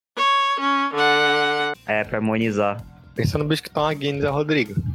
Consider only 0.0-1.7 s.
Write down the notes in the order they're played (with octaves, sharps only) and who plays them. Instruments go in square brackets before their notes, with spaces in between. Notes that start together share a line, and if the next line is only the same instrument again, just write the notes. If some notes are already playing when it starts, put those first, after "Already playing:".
[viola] C#5
C#4
D3 F#5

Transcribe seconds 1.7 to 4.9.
É, pra harmonizar. Pensa no bicho que toma Guinness é o Rodrigo.